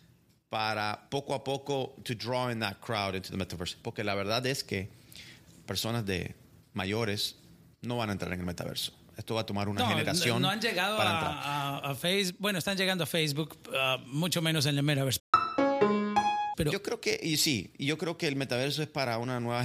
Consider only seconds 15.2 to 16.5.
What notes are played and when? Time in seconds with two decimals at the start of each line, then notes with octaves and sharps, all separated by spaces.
15.34 E6
15.58 C#4
15.81 G#3
16.16 G#5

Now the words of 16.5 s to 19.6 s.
Pero yo creo que, y sí, yo creo que el metaverso es para una nueva